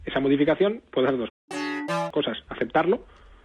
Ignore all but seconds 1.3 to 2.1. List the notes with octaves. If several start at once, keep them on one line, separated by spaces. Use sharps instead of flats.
C#3 D4 F#4
E3 D5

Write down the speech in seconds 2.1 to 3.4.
cosas aceptarlo